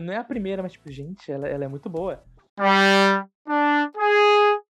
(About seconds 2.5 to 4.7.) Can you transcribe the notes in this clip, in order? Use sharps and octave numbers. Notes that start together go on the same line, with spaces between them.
G3
D4
G#4